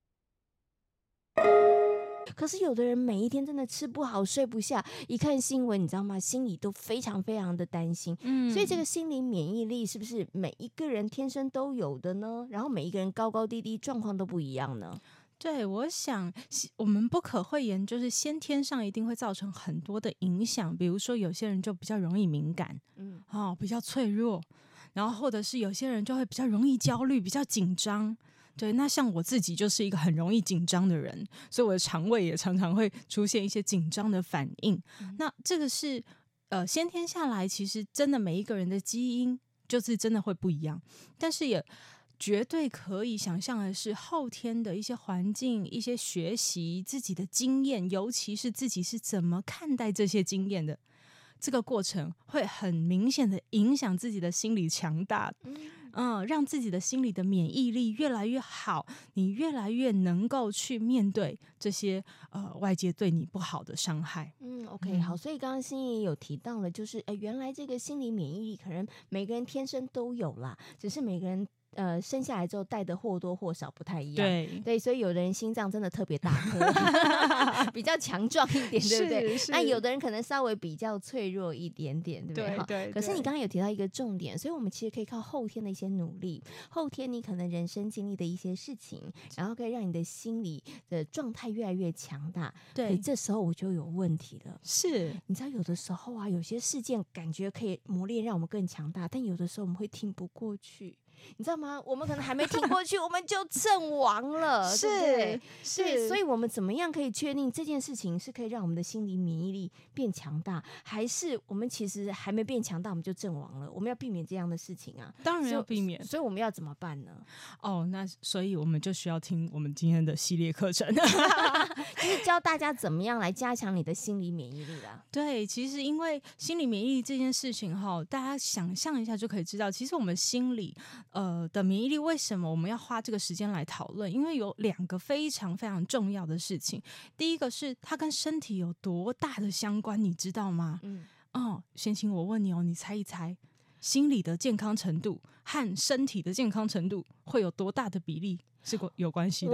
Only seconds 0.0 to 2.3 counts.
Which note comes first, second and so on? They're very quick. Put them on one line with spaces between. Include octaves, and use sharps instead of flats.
D#5 F5 G#4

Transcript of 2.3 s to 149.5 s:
可是有的人每一天真的吃不好、睡不下，一看新闻，你知道吗？心里都非常非常的。担心，嗯，所以这个心理免疫力是不是每一个人天生都有的呢？然后每一个人高高低低状况都不一样呢？对，我想我们不可讳言，就是先天上一定会造成很多的影响。比如说，有些人就比较容易敏感，嗯，哦，比较脆弱，然后或者是有些人就会比较容易焦虑，比较紧张。对，那像我自己就是一个很容易紧张的人，所以我的肠胃也常常会出现一些紧张的反应。嗯，那这个是。呃，先天下来，其实真的每一个人的基因就是真的会不一样，但是也绝对可以想象的是，后天的一些环境、一些学习、自己的经验，尤其是自己是怎么看待这些经验的。这个过程会很明显的影响自己的心理强大，让自己的心理的免疫力越来越好，你越来越能够去面对这些呃外界对你不好的伤害。嗯，OK，好，所以刚刚心怡也有提到了，就是呃原来这个心理免疫力可能每个人天生都有啦，只是每个人。呃生下来之后带的或多或少不太一样。对对，所以有的人心脏真的特别大颗，比较强壮一点，对不对？那有的人可能稍微比较脆弱一点点，对不对？对，对。可是你刚刚有提到一个重点，所以我们其实可以靠后天的一些努力，后天你可能人生经历的一些事情，然后可以让你的心理的状态越来越强大。对，这时候我就有问题了。是，你知道有的时候啊，有些事件感觉可以磨练让我们更强大，但有的时候我们会挺不过去。你知道吗？我们可能还没挺过去， 我们就阵亡了，是对是，是，所以我们怎么样可以确定这件事情是可以让我们的心理免疫力变强大，还是我们其实还没变强大，我们就阵亡了？我们要避免这样的事情啊！当然要避免，所以我们要怎么办呢？哦，那所以我们就需要听我们今天的系列课程， 就是教大家怎么样来加强你的心理免疫力啦。对，其实因为心理免疫力这件事情哈，大家想象一下就可以知道，其实我们心理。呃的免疫力为什么我们要花这个时间来讨论？因为有两个非常非常重要的事情。第一个是它跟身体有多大的相关，你知道吗？嗯，哦，先请我问你哦，你猜一猜，心理的健康程度和身体的健康程度会有多大的比例是有关系的？